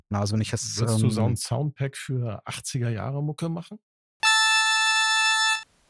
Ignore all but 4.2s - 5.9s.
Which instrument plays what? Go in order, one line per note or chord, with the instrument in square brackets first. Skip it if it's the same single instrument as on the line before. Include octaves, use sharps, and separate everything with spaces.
[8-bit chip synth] A5 E6 A6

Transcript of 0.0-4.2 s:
Also wenn ich jetzt, Würdest ähm, du so ein Soundpack für 80er Jahre Mucke machen?